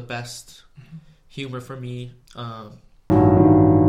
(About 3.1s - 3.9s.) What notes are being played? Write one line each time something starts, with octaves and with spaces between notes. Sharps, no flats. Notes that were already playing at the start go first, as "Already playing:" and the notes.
Already playing: A1 G2 D#3 F#3
A1 G2 D#3 F#3